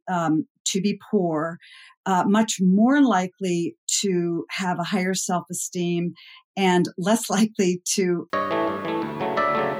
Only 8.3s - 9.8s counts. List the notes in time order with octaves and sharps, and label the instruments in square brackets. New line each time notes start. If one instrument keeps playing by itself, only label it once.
[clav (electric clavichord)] G2 C#5 D#5
E3 A3
G2
E3 A3
D2
C#3 F#3 A3
D2 D5 E5
C#3 F#3 A3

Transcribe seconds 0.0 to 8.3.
um, to be poor, uh, much more likely to have a higher self-esteem and less likely to,